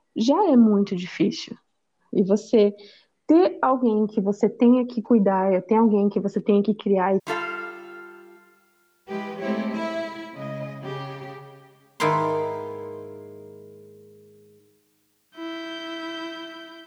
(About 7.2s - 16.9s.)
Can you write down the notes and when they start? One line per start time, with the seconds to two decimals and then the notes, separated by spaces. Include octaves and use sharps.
7.27 G3 F4 A4 F5
9.07 E3 G#3 G4 B4
9.40 G#3 A3 C4 E4 G4 C#5
9.72 E4 E5
10.34 C#3 G#3 D#5
10.82 C#3 G4
12.00 G#2 D#3 A#3 E4 B4 C6
15.36 E4 G6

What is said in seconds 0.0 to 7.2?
já é muito difícil. E você ter alguém que você tenha que cuidar, ter alguém que você tenha que criar e